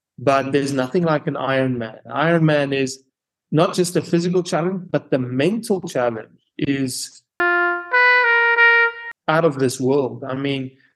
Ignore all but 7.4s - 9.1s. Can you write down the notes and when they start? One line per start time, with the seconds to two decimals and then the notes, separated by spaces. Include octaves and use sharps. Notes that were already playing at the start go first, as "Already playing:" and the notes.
Already playing: F4
7.93 B4
8.24 A#4
8.57 A#4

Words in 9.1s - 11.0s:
out of this world. I mean,